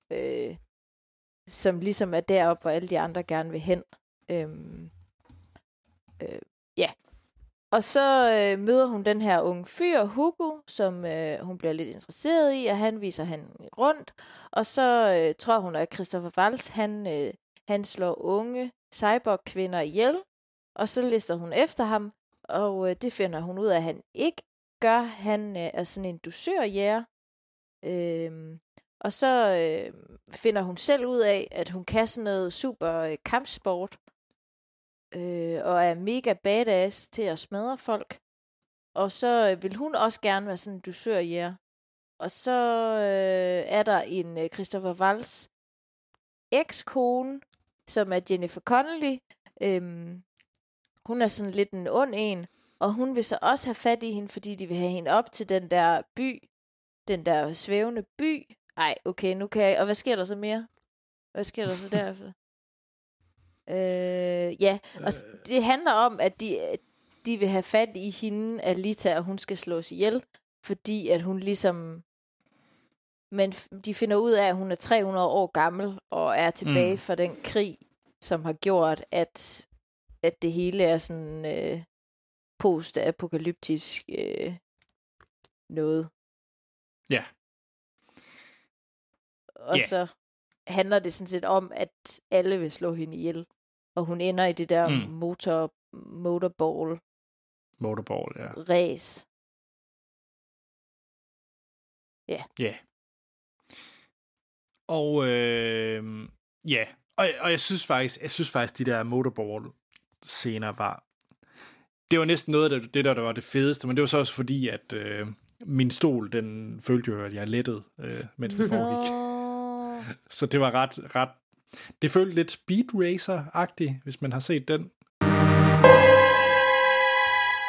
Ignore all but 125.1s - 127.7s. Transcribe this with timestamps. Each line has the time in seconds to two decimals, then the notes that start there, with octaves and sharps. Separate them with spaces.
125.21 G2 D#3
125.84 C5 G#5 B5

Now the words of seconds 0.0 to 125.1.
øh, som ligesom er deroppe, hvor alle de andre gerne vil hen. Øhm, øh, ja. Og så øh, møder hun den her unge fyr, Hugo, som øh, hun bliver lidt interesseret i, og han viser han rundt. Og så øh, tror hun, at Christopher Waltz, han, øh, han slår unge cyborg-kvinder ihjel, og så lister hun efter ham, og øh, det finder hun ud af, at han ikke gør. Han øh, er sådan en dusørjæger. Øh, og så øh, finder hun selv ud af, at hun kan sådan noget super øh, kampsport, øh, og er mega badass til at smadre folk. Og så øh, vil hun også gerne være sådan en dusørjæger. Og så øh, er der en øh, Christopher Waltz ekskone, som er Jennifer Connelly. Øhm, hun er sådan lidt en ond en, og hun vil så også have fat i hende, fordi de vil have hende op til den der by, den der svævende by. Ej, okay, nu kan jeg... Og hvad sker der så mere? Hvad sker der så derefter? Øh, ja, og det handler om, at de, de vil have fat i hende, Alita, og hun skal slås ihjel, fordi at hun ligesom... Men de finder ud af, at hun er 300 år gammel, og er tilbage mm. fra den krig, som har gjort, at, at det hele er sådan øh, post-apokalyptisk øh, noget. Ja. Og Ja. så handler det sådan set om, at alle vil slå hende ihjel. Og hun ender i det der Mm. motor, motorball Motorball, ja. race. Ja. Og øh, ja, og, og jeg synes faktisk, jeg synes faktisk, de der motorball scener var, det var næsten noget af det, det der, der var det fedeste, men det var så også fordi, at øh, min stol, den følte jo, at jeg lettede, øh, mens det foregik. Så det var ret, ret, det følte lidt Speed Racer-agtigt, hvis man har set den.